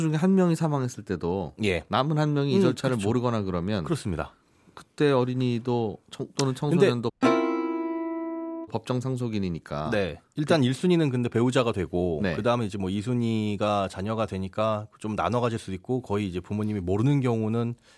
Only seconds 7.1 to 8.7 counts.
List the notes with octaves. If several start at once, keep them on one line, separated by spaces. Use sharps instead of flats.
C4 C#4 E4 F4 A#4 C5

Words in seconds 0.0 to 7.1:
중에 한 명이 사망했을 때도 예. 남은 한 명이 이 음, 절차를 그렇죠. 모르거나 그러면 그렇습니다. 그때 어린이도 청- 또는 청소년도